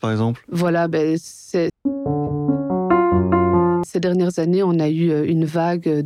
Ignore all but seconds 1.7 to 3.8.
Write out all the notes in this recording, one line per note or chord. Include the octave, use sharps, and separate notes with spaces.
C#4
D3
D3
C#4
F#3
F4
F#2
F4
F3